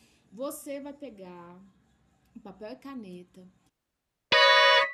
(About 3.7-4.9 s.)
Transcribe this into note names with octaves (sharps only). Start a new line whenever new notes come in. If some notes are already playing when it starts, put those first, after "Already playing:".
B4 C#5 D#5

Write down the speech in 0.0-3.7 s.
Você vai pegar papel e caneta